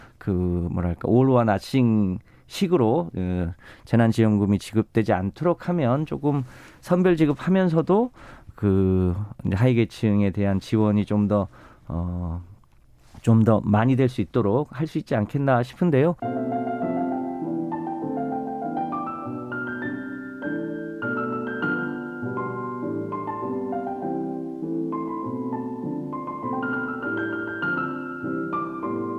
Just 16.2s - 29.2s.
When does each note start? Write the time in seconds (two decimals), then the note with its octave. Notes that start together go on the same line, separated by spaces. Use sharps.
16.22 B2 A3 C4 F5
16.36 E5
16.52 F5
16.67 F5
16.82 C3 F3 C4 E5
16.97 F5
17.12 G5
17.41 E3 B3 D4
17.72 A5
17.87 G5
18.02 D3 A3 C4
18.17 F5
18.32 G5
18.47 G5
18.62 E3 B3 D4 F5
18.77 G5
18.92 D6
19.06 E6
19.22 B2 B3 D4
19.52 F6
19.67 G6
19.82 C3 G3 D4 A6
20.42 E3 A3 D4 G6
21.02 B2 A3 D4 F6
21.17 E6
21.32 E6
21.47 G6
21.62 D3 F3 B3 F6
22.22 B2 G3 B3
22.37 C6
22.82 A2 E3 G3 D4
23.12 C6
23.27 A5
23.42 C3 G3 B3
23.72 F5
23.87 G5
24.02 E3 G3 C4 G5
24.62 E3 A3 C4
24.92 C6
25.07 B5
25.23 B2 A3 C4
25.53 A5
25.83 D3 F3 C4
26.13 C6
26.27 C6
26.42 B2 A3 C4 B5
26.53 G5
26.63 F6
26.73 F6
26.88 E6
27.02 A2 G3 D4 F6
27.17 G6
27.32 F6
27.47 G6
27.62 D3 F3 C4 F6
27.77 E6
28.22 C3 E3 G3 C4
28.53 D6
28.83 A2 G3 B3 C6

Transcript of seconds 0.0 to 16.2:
그 뭐랄까, 올와 나싱 식으로 그 재난지원금이 지급되지 않도록 하면 조금 선별 지급하면서도 그 하위 계층에 대한 지원이 좀 더 어, 좀 더 많이 될 수 있도록 할 수 있지 않겠나 싶은데요.